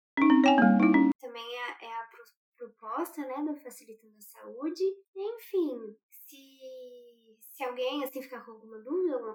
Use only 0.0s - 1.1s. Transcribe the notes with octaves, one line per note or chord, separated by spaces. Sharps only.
C#4 D#4
C4
C#5 G5 G#5
G3 A#3
D#4 E4
C#4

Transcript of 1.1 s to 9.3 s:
Também é, é a proposta, né, do Facilitando a Saúde. Enfim, se, se alguém assim ficar com alguma dúvida, alguma